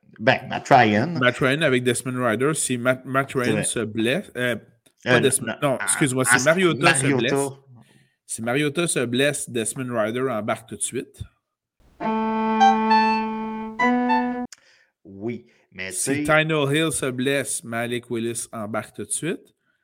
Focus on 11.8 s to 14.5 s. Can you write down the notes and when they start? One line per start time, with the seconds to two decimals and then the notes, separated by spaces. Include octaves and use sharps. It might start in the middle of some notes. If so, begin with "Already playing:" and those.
12.01 A3
12.60 G5
12.90 A5
13.79 B3 B5
14.09 A5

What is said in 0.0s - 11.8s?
ben, Matt Ryan. Matt Ryan avec Desmond Ryder, si Matt, Ryan se blesse. Euh, non, excuse-moi, si Mariota, se blesse. Si Mariota se blesse, Desmond Ryder embarque tout de suite.